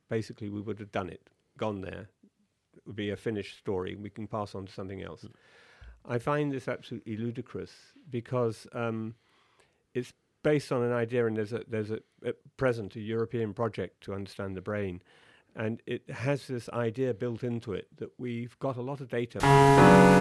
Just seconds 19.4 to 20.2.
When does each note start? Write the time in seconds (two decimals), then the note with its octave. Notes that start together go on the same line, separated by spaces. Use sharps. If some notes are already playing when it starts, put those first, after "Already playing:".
19.43 C#3
19.77 F#3 B3 D4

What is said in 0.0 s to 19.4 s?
Basically, we would have done it, gone there. Would be a finished story. We can pass on to something else. I find this absolutely ludicrous because um, it's based on an idea, and there's a there's a at present a European project to understand the brain, and it has this idea built into it that we've got a lot of data